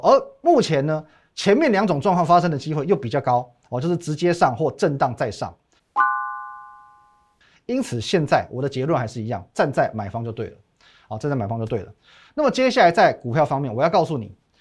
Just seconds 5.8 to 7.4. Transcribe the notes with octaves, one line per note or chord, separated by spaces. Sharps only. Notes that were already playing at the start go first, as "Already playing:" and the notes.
G#5 C6 D6 F#6